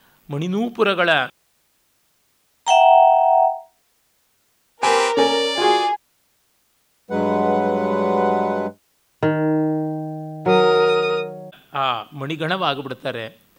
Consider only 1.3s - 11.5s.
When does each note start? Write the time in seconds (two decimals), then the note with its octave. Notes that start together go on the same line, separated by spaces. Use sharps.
2.67 E5 F#5 G5 A#5
4.83 C4 G4 A#4 B4 G#5
5.17 C#4 A4 D5 G#5
5.58 F4 F#4 G#4
7.11 G2 F#3 G#3 B4 F#5
9.23 D#3
10.46 F#3 A#4 D#6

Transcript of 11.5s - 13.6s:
ಆ ಮಣಿಗಣವಾಗಿಬಿಡ್ತಾರೆ.